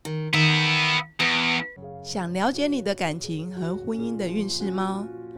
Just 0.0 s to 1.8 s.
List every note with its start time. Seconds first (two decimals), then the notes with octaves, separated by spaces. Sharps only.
0.05 D#3
0.33 D#3 B3 E5
1.20 E2 B4